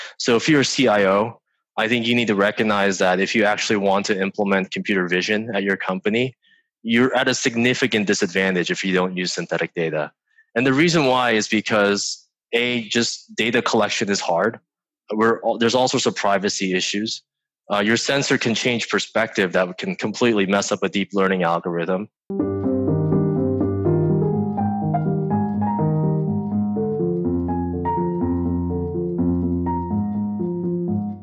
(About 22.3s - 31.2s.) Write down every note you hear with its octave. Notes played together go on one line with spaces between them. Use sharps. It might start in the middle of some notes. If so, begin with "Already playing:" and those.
Already playing: G3
G2 D4
G2 C4
D#3 D4
G3 D4
G2 C4
G2 D4
D#3 F4
G3
G#4
G#2
G#2 G5
D#3
F5
G3
G#2 G#5
G#2
G#5
A#5
D#3
G3
G#2
G#2
D3
F3
F2
F2 G#5
D3
A#5
F3
F2
F2
D3
F3
F2
F2
F3 A#5
G#2
G#2
F3
F3
G#2